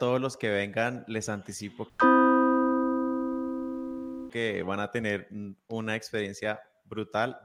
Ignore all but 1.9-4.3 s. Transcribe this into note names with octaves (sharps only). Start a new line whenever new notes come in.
C4 E4 C5 B5 D#6 G6